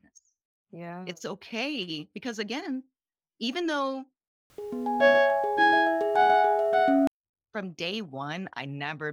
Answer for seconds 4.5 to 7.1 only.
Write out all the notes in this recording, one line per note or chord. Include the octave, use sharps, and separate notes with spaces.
G#4
B3
G#5
C#5 E5
G#5
G#5
G#4
E4 G#5
E5
E5
G#4
F#5 G#5
E5
G#4
E5
E5 F#5
C#4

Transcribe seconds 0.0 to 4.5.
this. Yeah. It's okay. Because again, even though